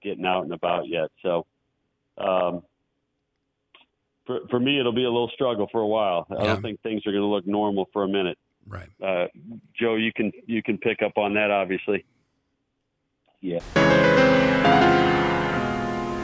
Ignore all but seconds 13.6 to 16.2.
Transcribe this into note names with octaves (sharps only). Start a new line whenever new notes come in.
F2 C#3 E3 G#3 C#5
C5
B4
C4 C5
F2 C#3 E3 G#3 F5
F#5
F4 F5
B2 G#3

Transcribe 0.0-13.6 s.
getting out and about yet. So. Um, for, for me, it'll be a little struggle for a while. I don't think things are going to look normal for a minute. Right. Uh, Joe, you can you can pick up on that, obviously. Yeah,